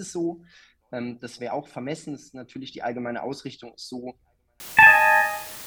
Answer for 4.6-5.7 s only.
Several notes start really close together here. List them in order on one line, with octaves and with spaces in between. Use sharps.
A5 G#5 D#5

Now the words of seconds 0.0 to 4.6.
es so. Ähm, das wäre auch vermessen. Es ist natürlich die allgemeine Ausrichtung ist so